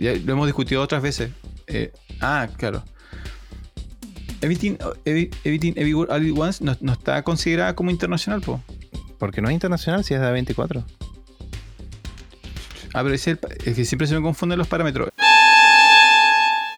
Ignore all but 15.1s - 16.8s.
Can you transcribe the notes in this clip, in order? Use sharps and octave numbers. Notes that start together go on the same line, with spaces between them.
G#5 A5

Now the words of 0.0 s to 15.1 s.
Ya lo hemos discutido otras veces. Eh, ah, claro. Everything, Every- Everything Everywhere All at Once no, no está considerada como internacional, po. Porque no es internacional si es de A24. Ah, pero es, el, es que siempre se me confunden los parámetros.